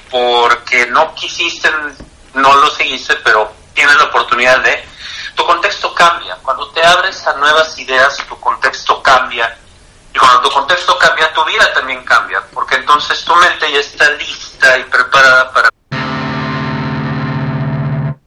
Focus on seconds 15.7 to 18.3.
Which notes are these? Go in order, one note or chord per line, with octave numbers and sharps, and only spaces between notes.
D2 C3